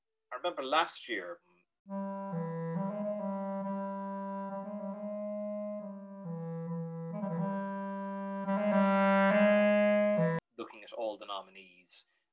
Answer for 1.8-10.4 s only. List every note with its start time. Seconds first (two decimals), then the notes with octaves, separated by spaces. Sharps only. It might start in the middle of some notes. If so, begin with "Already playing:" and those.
1.88 G3
2.33 E3
2.76 G3
2.91 G#3
3.04 G#3
3.20 G3
3.63 G3
4.50 G3
4.64 G#3
4.80 G3
4.94 G#3
5.81 G3
6.25 E3
6.69 E3
7.13 G#3
7.22 G3
7.29 E3
7.39 G3
8.47 G3
8.58 G#3
8.72 G3
9.31 G#3
10.18 E3